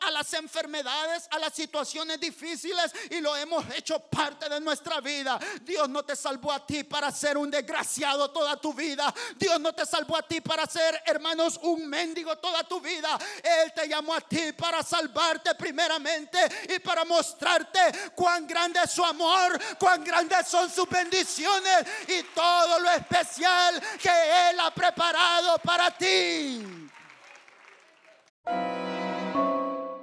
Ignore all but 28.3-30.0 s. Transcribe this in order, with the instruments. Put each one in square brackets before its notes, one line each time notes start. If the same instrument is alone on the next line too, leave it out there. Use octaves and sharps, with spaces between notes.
[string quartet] F#3 E4 B4 [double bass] C4 D#4 [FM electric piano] F5
[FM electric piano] C#4 [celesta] C5 E5 C#6